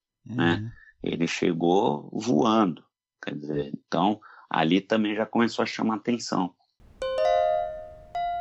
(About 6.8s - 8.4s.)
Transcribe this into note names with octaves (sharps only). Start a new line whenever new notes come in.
C5
D#5
F5
F5